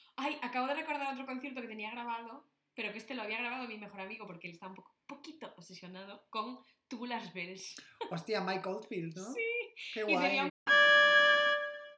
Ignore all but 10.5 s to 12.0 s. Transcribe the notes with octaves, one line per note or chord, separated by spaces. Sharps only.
D5 G#6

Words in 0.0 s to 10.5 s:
Ay, acabo de recordar otro concierto que tenía grabado, pero que este lo había grabado mi mejor amigo porque él está un poco, poquito obsesionado con Tubular Bells. Hostia, Mike Oldfield, ¿no? Sí. Qué Y tenía guay.